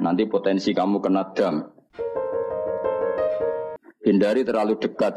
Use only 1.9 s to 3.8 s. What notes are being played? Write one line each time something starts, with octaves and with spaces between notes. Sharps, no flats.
A#4 C#5
A4 C5
A#4 C#5
C5 D#5
A#4 C#5
A4 C5
A#4 C#5
C5 D#5
A#4 C#5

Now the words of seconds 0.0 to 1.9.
Nanti potensi kamu kena dam.